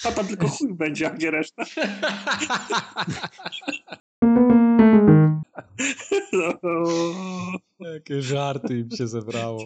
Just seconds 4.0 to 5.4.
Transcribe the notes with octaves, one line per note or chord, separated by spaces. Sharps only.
A#3
B3
A#3
A3
G#3
D#3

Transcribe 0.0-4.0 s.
A tam tylko chuj będzie, a gdzie reszta?